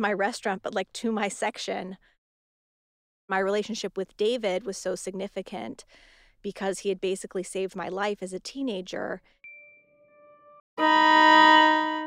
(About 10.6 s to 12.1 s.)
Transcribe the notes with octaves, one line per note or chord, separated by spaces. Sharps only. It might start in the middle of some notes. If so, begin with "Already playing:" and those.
D#4 B5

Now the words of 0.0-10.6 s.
my restaurant, but like to my section. My relationship with David was so significant because he had basically saved my life as a teenager.